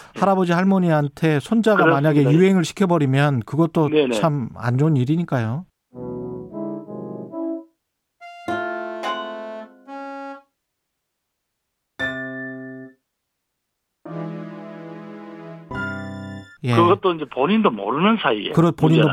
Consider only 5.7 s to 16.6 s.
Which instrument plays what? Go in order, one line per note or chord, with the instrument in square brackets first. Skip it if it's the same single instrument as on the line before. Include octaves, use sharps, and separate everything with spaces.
[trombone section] A1 D2 B2 F#3 B3
D3 G#3 D#4 E4
A2 C3 D#3 F3 F#3 G#3
C#4 D4 E4
[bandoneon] F5
[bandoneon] A3 [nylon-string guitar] F4
[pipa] G#3 C4 F#5
[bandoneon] C#4
[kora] C3 [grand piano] A6
[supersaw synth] E3 G#3 [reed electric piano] D#4 F4 D5
[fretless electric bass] G2 C3 [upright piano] B5 F6 [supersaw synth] A6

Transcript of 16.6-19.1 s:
예. 그것도 이제 본인도 모르는 사이에. 그렇 본인도 문제는.